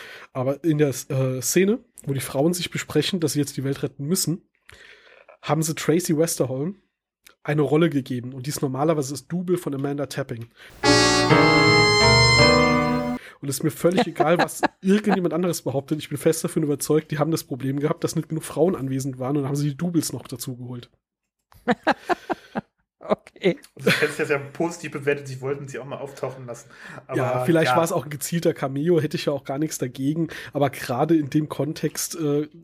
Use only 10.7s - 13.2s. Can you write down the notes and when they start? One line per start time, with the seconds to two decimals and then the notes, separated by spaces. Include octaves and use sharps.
10.84 A#1 C#4 D4 F#4 G#4
11.30 D#3 E3 D#4 G#4 C6
11.65 A#1 A2
12.00 D2 B2 A3 A#4
12.39 D#3 B3 B4 D5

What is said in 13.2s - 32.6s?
Und es ist mir völlig egal, was irgendjemand anderes behauptet. Ich bin fest davon überzeugt, die haben das Problem gehabt, dass nicht genug Frauen anwesend waren und haben sie die Doubles noch dazu geholt. Okay. Also ich hätte es ja positiv bewertet, sie wollten sie auch mal auftauchen lassen. Aber, ja, vielleicht ja. war es auch ein gezielter Cameo, hätte ich ja auch gar nichts dagegen. Aber gerade in dem Kontext, äh,